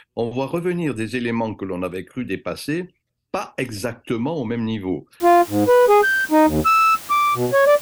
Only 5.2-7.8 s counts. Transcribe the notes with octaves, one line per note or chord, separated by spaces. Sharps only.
F4
G#2
B4
G#4
G6
D#4
D#2
E6
D6
B2
C#5
D5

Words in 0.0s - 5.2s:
on voit revenir des éléments que l'on avait cru dépasser pas exactement au même niveau.